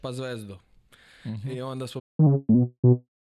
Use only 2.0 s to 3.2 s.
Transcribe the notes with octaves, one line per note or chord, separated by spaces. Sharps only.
D#3
C#3
A2
B2
B2